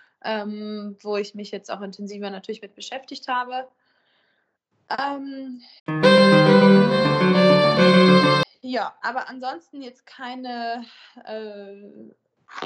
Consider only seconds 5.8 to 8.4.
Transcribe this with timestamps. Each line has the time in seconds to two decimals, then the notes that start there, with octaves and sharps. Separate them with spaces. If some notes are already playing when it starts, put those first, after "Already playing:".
5.88 D#3
6.03 G3 C5
6.17 G3
6.32 D#3
6.46 G3 B4
6.61 G3
6.76 D#2
6.91 D2 C5
7.05 D3
7.21 F#3
7.35 F#3 D5
7.50 D3
7.64 D2
7.79 F#3 C5
7.94 F#3
8.08 D3
8.23 D3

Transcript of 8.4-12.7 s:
ja, aber ansonsten jetzt keine, äh,